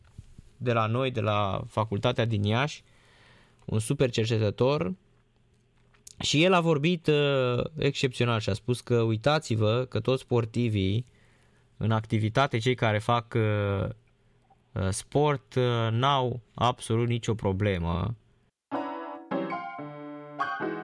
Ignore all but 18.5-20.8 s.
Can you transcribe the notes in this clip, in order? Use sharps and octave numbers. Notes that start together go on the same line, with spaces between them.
C#4 D4 E4 B4 F#5 A#5
E3 F#3 G3 C4 C#4 C#5
F5 G5 C6 C#7
D3
F5 G5 C#6 D#6 F#6 G6
E3 G#3 D#4 F#4